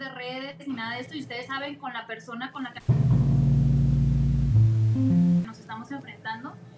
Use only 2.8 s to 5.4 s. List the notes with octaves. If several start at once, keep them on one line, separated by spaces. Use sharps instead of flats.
B2 D3 E3 A3
A#1 C#3 E3 A#3
A2
C4
F3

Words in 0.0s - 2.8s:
de redes ni nada de esto y ustedes saben con la persona con la que